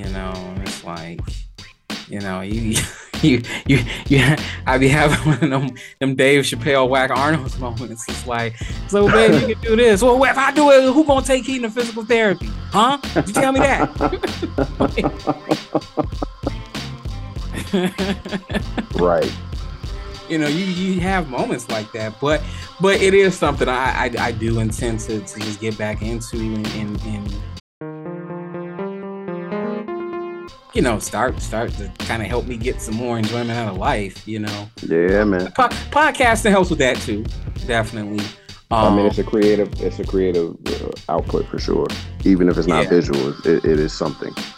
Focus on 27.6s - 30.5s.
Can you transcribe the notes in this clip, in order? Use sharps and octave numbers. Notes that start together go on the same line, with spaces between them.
D#3
F3
F3
F3
G3
G3
F3
G#3
A#3
F4
F4
F4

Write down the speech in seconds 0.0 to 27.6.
You know, it's like, you know, you. you you you I be having one of them them Dave Chappelle whack Arnold's moments. It's like, so baby, you can do this. Well, if I do it, who gonna take heed to physical therapy? Huh? You tell me that. right. You know, you you have moments like that, but but it is something I I, I do intend to, to just get back into and, and, and